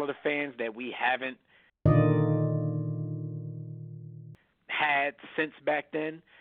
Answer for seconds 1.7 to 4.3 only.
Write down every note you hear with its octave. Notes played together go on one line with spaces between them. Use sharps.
A#2 D3 D#3 F4 D5 D#5